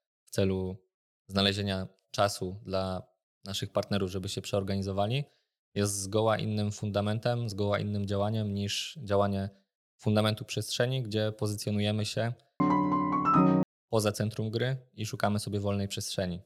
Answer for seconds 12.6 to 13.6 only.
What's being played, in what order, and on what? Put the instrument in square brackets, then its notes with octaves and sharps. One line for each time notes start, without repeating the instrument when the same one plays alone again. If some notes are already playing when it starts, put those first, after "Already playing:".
Already playing: [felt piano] F2 D3 F#3 C6
B5
C6
C#6
E6
F#2 D#3 F#3 D#6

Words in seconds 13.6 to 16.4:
poza centrum gry i szukamy sobie wolnej przestrzeni.